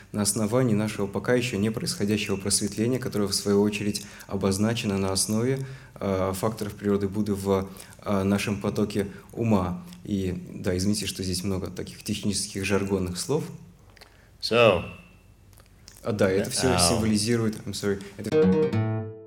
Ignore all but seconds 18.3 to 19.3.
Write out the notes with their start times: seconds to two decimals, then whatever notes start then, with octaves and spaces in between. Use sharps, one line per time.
18.32 D#3
18.42 F#2
18.52 D#3
18.62 C3
18.73 A2